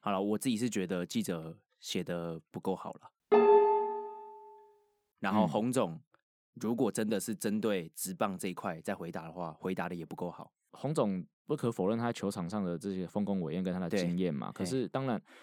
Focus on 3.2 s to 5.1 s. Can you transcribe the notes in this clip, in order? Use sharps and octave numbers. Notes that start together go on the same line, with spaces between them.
G#4 A5